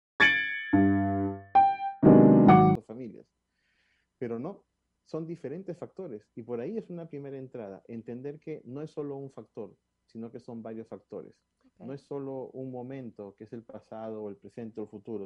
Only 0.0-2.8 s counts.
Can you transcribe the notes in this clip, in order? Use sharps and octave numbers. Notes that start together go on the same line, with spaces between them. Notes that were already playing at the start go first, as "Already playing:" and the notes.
G#6 A6 C#7 D7 F#7
G2
G5
C3 D#3 F#3 G#3 B3 D4
G#1 F#3 F#5 D6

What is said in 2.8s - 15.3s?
o familias. Pero no, son diferentes factores y por ahí es una primera entrada, entender que no es solo un factor, sino que son varios factores. No es solo un momento, que es el pasado o el presente o el futuro,